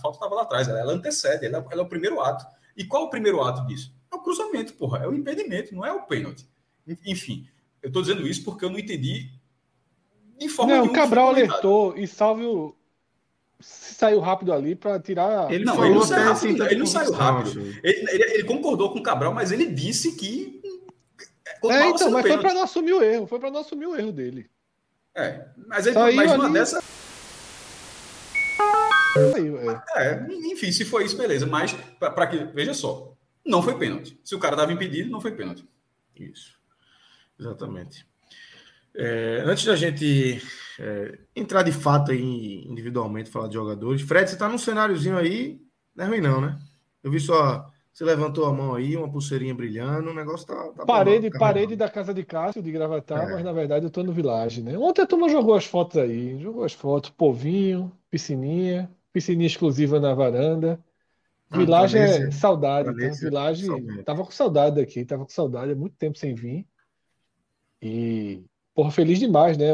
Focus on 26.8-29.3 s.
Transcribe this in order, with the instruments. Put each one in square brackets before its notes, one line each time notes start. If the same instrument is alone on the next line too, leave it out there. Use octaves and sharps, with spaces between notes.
[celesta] C#7
[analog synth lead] G#4 [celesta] G#5
[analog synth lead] A4
[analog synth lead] C#6 [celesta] D#6 G6
[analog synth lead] D3 [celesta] C5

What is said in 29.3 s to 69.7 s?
Saiu, é. é. enfim, se foi isso, beleza. Mas para que veja só, não foi pênalti. Se o cara estava impedido, não foi pênalti. Isso, exatamente. É, antes da gente é, entrar de fato aí individualmente, falar de jogadores, Fred, você está num cenáriozinho aí, não é ruim não, né? Eu vi só você levantou a mão aí, uma pulseirinha brilhando, o negócio tá. tá parede, parede da casa de Cássio, de Gravatar, é. mas na verdade eu tô no Village, né? Ontem a turma jogou as fotos aí, jogou as fotos, povinho, piscininha, piscininha exclusiva na varanda. Ah, Village tá é saudade, tá né? Village tava com saudade daqui, tava com saudade, há muito tempo sem vir. E, porra, feliz demais, né?